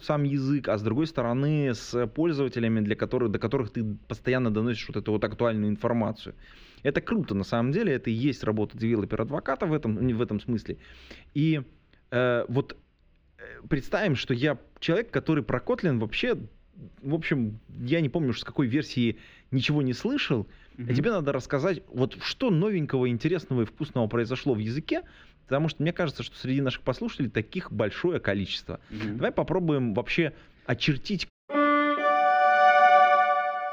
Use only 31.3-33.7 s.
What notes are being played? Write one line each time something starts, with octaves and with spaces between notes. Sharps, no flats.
D4
D5 F#5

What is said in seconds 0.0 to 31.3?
сам язык, а с другой стороны, с пользователями, для которых, до которых ты постоянно доносишь вот эту вот актуальную информацию. Это круто, на самом деле, это и есть работа девелопера-адвоката в этом, в этом смысле. И э, вот э, представим, что я человек, который про Kotlin вообще, в общем, я не помню, уж с какой версии ничего не слышал, а Мгм. тебе надо рассказать, вот что новенького, интересного и вкусного произошло в языке, потому что мне кажется, что среди наших послушателей таких большое количество. Мгм. Давай попробуем вообще очертить